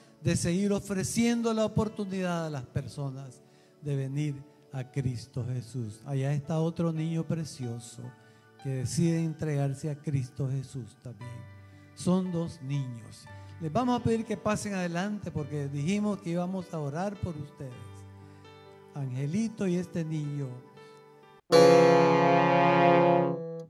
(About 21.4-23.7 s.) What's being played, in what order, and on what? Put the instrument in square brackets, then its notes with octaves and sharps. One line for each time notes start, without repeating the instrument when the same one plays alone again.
[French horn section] C#3 F3 [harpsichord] E3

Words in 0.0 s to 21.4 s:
de seguir ofreciendo la oportunidad a las personas de venir a Cristo Jesús. Allá está otro niño precioso que deciden entregarse a Cristo Jesús también. Son dos niños. Les vamos a pedir que pasen adelante porque dijimos que íbamos a orar por ustedes. Angelito y este niño.